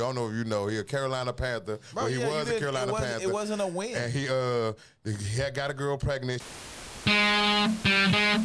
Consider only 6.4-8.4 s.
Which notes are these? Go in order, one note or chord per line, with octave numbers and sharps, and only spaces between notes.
G#3
G3
G#3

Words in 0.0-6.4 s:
I don't know if you know. He a Carolina Panther. Bro, well, he yeah, was a Carolina it Panther. it wasn't a win. And he uh he had got a girl pregnant.